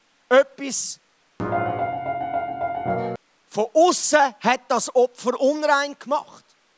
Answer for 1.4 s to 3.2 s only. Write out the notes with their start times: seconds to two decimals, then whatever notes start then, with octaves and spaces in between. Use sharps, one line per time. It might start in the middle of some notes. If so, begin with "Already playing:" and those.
Already playing: A#1 G#2 F#3 B3 F4
1.52 F5
1.66 F#5
1.79 F5
1.93 F#5
2.06 F5
2.21 F#5
2.34 F5
2.48 F#5
2.61 F5
2.75 F#5
2.85 B2 F#3 A#3 F5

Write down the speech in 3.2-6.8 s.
von außen hat das Opfer unrein gemacht.